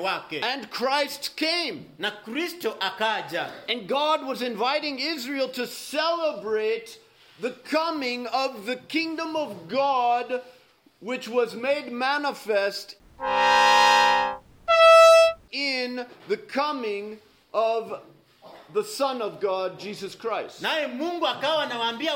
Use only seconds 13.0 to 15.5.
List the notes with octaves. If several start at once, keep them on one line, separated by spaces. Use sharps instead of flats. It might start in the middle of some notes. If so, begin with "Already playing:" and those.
G3 C4 B4 C5 G#5 A#5
E5